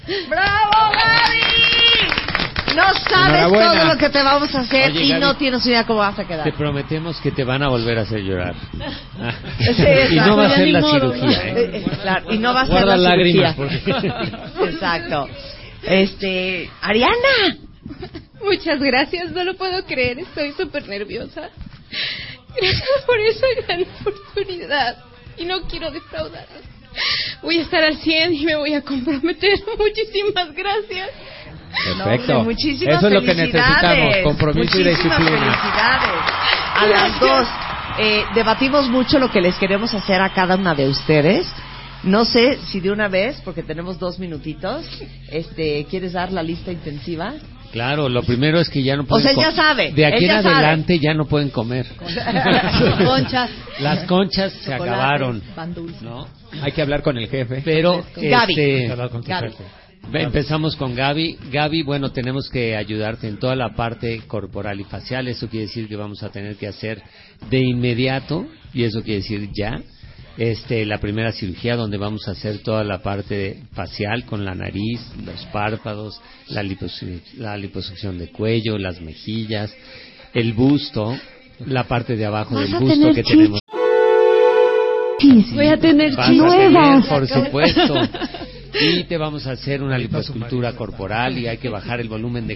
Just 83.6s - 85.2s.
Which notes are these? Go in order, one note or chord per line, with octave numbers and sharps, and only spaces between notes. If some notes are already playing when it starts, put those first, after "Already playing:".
F#4 A4 B4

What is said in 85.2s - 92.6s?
chichis. Voy a tener Vas chichis. a tener, por supuesto. Y te vamos a hacer una liposcultura corporal y hay que bajar el volumen de